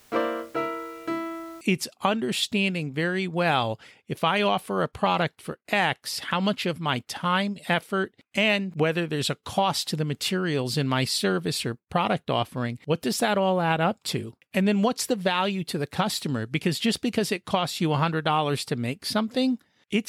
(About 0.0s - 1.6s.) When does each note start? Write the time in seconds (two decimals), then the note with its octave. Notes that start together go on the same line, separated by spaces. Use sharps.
0.12 A#3 E4 A#4 C5 D5
0.55 E4 A#4 E5
1.07 E4